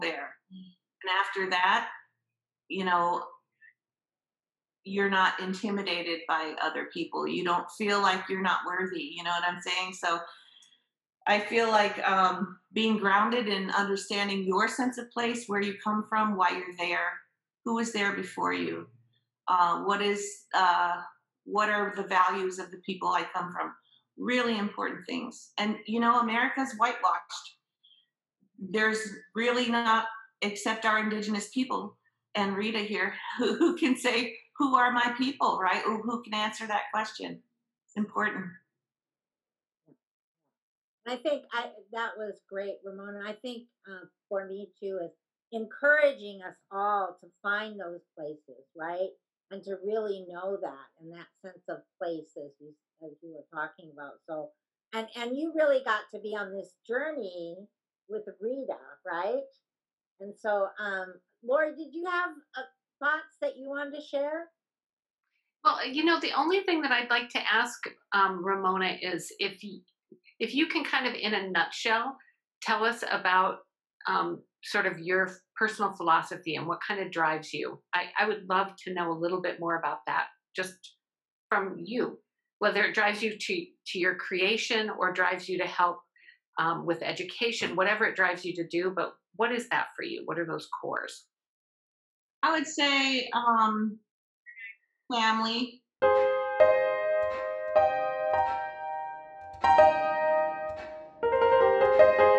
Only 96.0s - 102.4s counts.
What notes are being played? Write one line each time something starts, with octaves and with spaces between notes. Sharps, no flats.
G#4 C5
C5 D#5
D#5 G5
G5 A#5
G5 A#5
D#5 G5
A#4
C5
A#4
C5
G4 A#4
G#4 C5
C5 D#5
G#4 C5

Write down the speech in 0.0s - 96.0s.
there, and after that, you know, you're not intimidated by other people. You don't feel like you're not worthy. You know what I'm saying? So. I feel like um, being grounded in understanding your sense of place, where you come from, why you're there, who was there before you uh, what is uh, what are the values of the people i come from? Really important things. And you know america's whitewashed. There's really not except our indigenous people and rita here who, who can say who are my people? Right? Who can answer that question? It's important I think I that was great, Ramona. I think uh, for me too is encouraging us all to find those places, right? And to really know that and that sense of place as you as you were talking about. So and and you really got to be on this journey with Rita, right? And so, um, Lori, did you have uh, thoughts that you wanted to share? Well, you know, the only thing that I'd like to ask um, Ramona is if you, if you can kind of, in a nutshell, tell us about um, sort of your personal philosophy and what kind of drives you. I, I would love to know a little bit more about that just from you, whether it drives you to, to your creation or drives you to help um, with education, whatever it drives you to do. But what is that for you? What are those cores? I would say um, family,